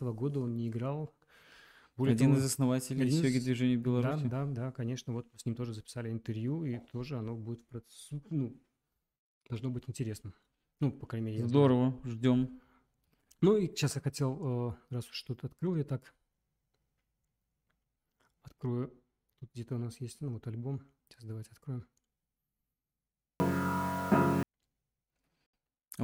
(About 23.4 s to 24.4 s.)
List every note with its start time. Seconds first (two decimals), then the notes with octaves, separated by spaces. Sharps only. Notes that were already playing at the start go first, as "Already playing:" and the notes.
Already playing: F#2 C#3 F3 A#4
24.12 F#2 C#3 F3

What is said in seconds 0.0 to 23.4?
года он не играл. Более Один того, из основателей один сёги движения в Да, Беларуси. да, да, конечно. Вот с ним тоже записали интервью, и тоже оно будет, в проц- ну, должно быть интересно. Ну, по крайней мере. Здорово, ждем. Ну и сейчас я хотел, э, раз уж что-то открыл, я так открою. Тут где-то у нас есть, ну вот альбом. Сейчас давайте откроем.